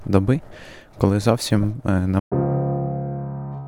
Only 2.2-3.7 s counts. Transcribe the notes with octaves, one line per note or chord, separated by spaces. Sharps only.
C#2 C#3 F3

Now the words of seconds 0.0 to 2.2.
доби, коли зовсім е, не